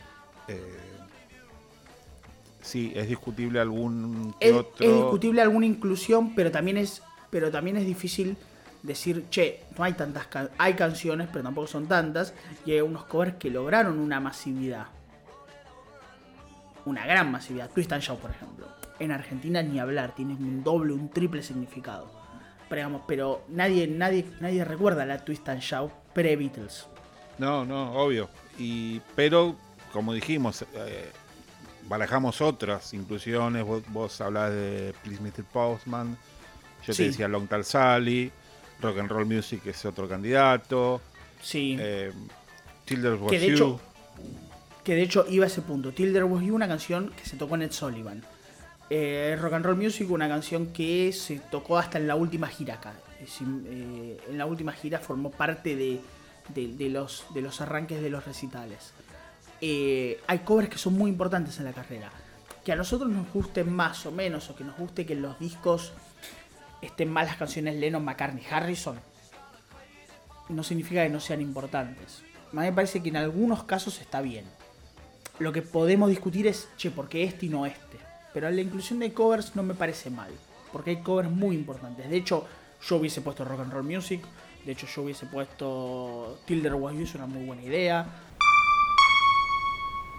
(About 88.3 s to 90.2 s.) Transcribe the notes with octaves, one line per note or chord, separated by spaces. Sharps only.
D6
C#6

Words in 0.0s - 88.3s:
Eh, sí, es discutible algún que Es, otro. es discutible alguna inclusión, pero también es, pero también es difícil decir, che, no hay tantas can- hay canciones, pero tampoco son tantas, y hay unos covers que lograron una masividad. Una gran masividad. Twist and Shout, por ejemplo. En Argentina ni hablar, tiene un doble, un triple significado. Pero, digamos, pero nadie, nadie, nadie recuerda la Twist and Shout pre-Beatles. No, no, obvio. Y, pero, como dijimos, eh, barajamos otras inclusiones. Vos, vos hablás de Please Mr. Postman. Yo Sí. te decía Long Tall Sally. Rock and Roll Music es otro candidato. Sí. Eh, Tilder Was Que de You. hecho- que de hecho iba a ese punto. Tilder Was You, una canción que se tocó en Ed Sullivan. Eh, Rock and Roll Music, una canción que se tocó hasta en la última gira acá. Eh, en la última gira formó parte de los arranques de los recitales. Eh, hay covers que son muy importantes en la carrera. Que a nosotros nos gusten más o menos, o que nos guste que en los discos estén más las canciones Lennon, McCartney, Harrison, no significa que no sean importantes. A mí me parece que en algunos casos está bien. Lo que podemos discutir es, che, ¿por qué este y no este? Pero la inclusión de covers no me parece mal, porque hay covers muy importantes. De hecho, yo hubiese puesto Rock and Roll Music, de hecho yo hubiese puesto Tilder Was You, es una muy buena idea.